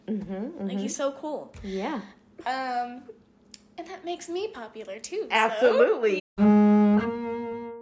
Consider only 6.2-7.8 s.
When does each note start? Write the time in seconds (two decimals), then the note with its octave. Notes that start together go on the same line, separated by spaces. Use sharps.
6.38 G#3
7.01 A#3